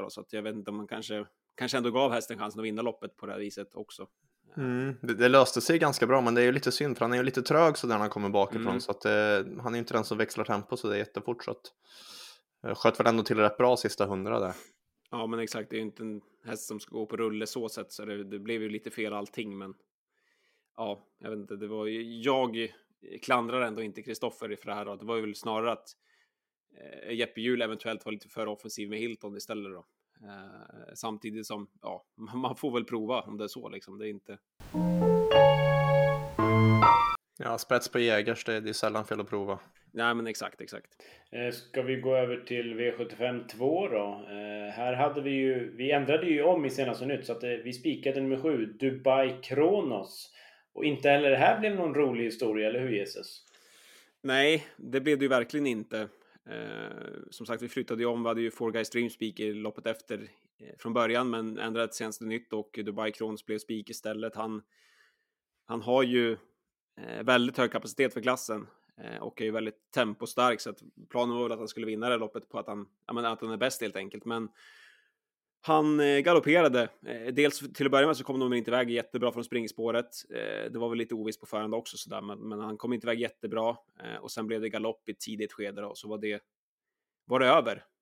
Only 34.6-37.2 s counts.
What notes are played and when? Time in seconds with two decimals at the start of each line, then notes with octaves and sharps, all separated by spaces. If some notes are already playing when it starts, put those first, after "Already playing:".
34.74 F3 D#4
35.01 A4
35.31 D3 C#5 G#5 A5 F7
36.39 A2 C6
36.82 A#5 B5 D6 E6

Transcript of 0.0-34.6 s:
Då, så att jag vet inte om man kanske, kanske ändå gav hästen chansen att vinna loppet på det här viset också. Mm, det, det, löste sig ganska bra, men det är ju lite synd för han är ju lite trög så när han kommer bakifrån. Mm. Så att, eh, han är ju inte den som växlar tempo så det är jättefort. Så att, Eh, sköt väl ändå till rätt bra sista hundra där. Ja, men exakt. Det är ju inte en häst som ska gå på rulle så sätt, så det, det blev ju lite fel allting. Men ja, jag vet inte. Det var ju, jag klandrar ändå inte Kristoffer för det här. Då. Det var ju väl snarare att eh, Jeppe Hjul eventuellt var lite för offensiv med Hilton istället då. Eh, samtidigt som, ja, man får väl prova om det är så liksom. Det är inte